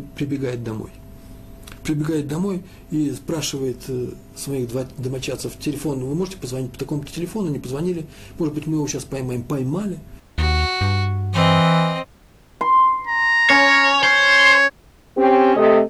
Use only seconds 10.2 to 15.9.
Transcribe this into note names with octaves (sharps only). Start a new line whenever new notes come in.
D#2 F#4
G2
E3 C4 D#5
C6
A#5
C#4 C#5
C5 C#5
C4 C#4 G4
C3 A3 D#5